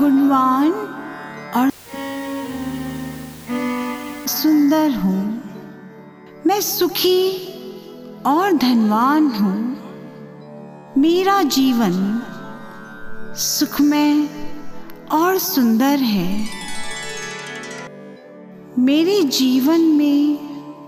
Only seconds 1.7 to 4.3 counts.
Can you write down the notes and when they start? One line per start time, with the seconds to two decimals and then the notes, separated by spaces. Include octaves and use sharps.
1.89 C#4 A#4
2.46 D#2 C4
3.48 B3 D4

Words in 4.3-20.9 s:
सुंदर हूँ। मैं सुखी और धनवान हूँ। मेरा जीवन सुखमय और सुंदर है। मेरे जीवन में